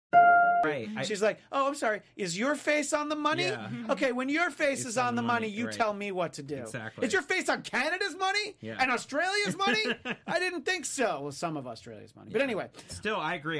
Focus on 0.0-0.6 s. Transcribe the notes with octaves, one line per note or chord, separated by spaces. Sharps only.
F5